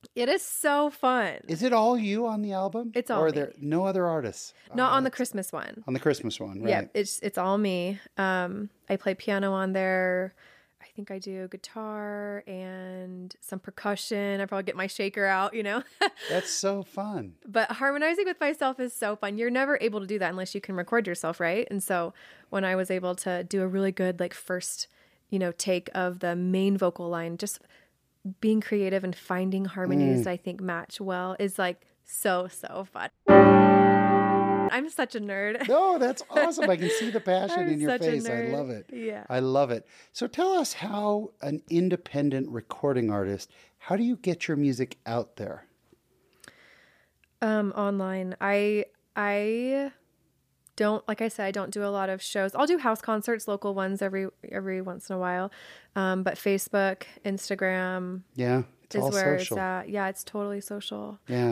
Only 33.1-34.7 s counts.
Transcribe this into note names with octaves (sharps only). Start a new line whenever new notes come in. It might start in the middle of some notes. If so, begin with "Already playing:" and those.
A2 G3 D4 G4